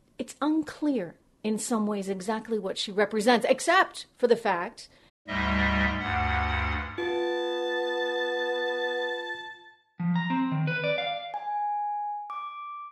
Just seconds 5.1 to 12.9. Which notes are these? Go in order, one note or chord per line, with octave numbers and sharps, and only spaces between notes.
D2 G#2 G3 D#5 E5
D2 G2 F#5
B3 F4 A5
F3
A#5
C4
D#3
B4
D5
F5
G#5
D6